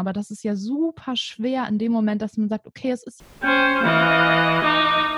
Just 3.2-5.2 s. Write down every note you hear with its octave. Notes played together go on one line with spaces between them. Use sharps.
C#4 C5 G5
E3 D#5 F5
D#4 D6